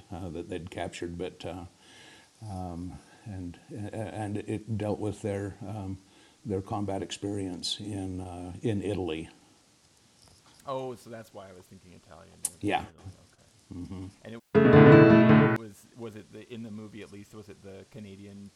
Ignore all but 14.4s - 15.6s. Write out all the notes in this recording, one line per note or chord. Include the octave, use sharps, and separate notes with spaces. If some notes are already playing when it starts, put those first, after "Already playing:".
C#3 A3
B2
A2 D3
B2
E4
A3
A2 D3